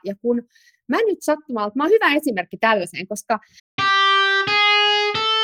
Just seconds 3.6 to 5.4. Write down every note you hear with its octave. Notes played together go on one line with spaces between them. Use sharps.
G4
G#4
A4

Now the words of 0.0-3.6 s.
Ja kun mä nyt sattumalta, mä oon hyvä esimerkki tällaiseen, koska